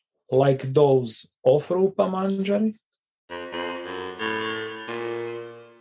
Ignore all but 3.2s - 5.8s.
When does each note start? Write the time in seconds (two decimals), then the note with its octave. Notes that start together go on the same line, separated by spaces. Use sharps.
3.30 F2
3.52 F2
3.86 F#2
4.20 A2
4.88 A#2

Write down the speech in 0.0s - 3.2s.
like those of Rupa Manjari,